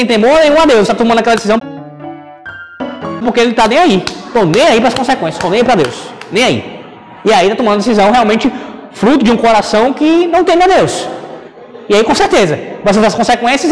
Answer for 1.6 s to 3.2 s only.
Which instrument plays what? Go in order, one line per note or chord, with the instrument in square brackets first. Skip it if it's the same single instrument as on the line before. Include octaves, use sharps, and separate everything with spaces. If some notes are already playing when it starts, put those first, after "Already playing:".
[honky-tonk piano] D#3 C#4
D3
D4 E4 F#5
F6 G6
B3 D4 C#5 E5 B5 F#7
E3 G#3 C#5 C#6